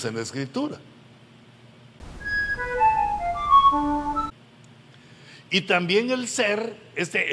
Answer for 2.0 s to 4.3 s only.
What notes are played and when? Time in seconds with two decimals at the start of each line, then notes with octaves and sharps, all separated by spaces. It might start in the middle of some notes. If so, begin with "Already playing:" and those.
2.22 G#6
2.57 B4
2.77 A5
2.95 G#5
3.19 F5
3.34 D6
3.49 C#6
3.73 D4
4.15 E6